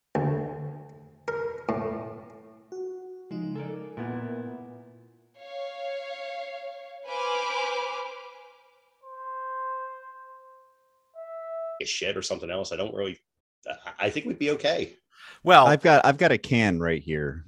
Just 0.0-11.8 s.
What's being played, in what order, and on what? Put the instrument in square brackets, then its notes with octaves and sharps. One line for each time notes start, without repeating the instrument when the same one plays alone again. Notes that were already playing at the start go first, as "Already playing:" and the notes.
[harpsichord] D2
A#4
A2
[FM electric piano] F#4
[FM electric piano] C#3 F3 D#4 [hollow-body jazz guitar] G#3
[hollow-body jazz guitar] A4 A#4 D5 [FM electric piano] G#5
[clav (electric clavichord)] A#2 B3 [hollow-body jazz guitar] E4 A#4
[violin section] C#5 F5
B4 C5 G#5 B5 D6 F6
[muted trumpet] C5
E5